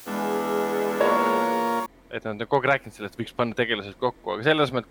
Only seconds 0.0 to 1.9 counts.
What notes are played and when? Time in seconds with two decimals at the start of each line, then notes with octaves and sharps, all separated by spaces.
0.07 E2 G#3 D4
1.00 A#3 F4 A#4 C#5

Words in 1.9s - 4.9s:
et nad on kogu aeg rääkinud sellest, et võiks panna tegelased kokku, aga selles mõttes